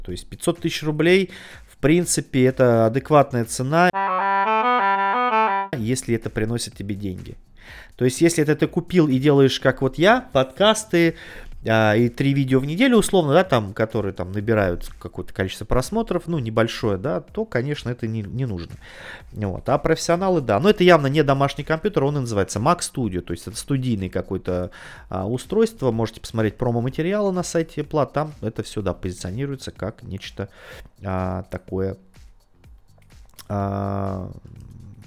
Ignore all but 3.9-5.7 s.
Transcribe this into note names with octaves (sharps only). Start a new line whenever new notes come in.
G3
F#3
G3
A3
B3
G3
G3
B3
A3
G3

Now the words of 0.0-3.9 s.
То есть 500 тысяч рублей, в принципе, это адекватная цена,